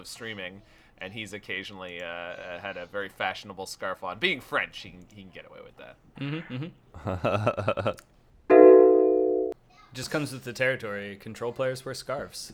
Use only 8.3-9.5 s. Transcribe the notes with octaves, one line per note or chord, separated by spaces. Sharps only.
D#4 F#4 A4 B4 E5 F5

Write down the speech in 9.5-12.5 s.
Just comes with the territory. Control players wear scarves.